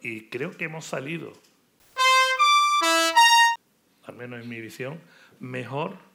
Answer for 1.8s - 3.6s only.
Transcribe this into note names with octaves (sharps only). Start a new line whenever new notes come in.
C5
D6
E4
A#5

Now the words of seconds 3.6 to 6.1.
al menos en mi visión, mejor